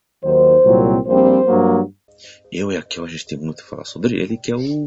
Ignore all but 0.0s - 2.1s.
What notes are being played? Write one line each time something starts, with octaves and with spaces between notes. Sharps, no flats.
D#2 D#3 F#3 C5
C2 A#2 F#3 C4
A#1 A#2 G3 C4 C5
G2 F#3 A#3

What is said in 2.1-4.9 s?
eu e a Kel a gente tem muito a falar sobre ele, que é o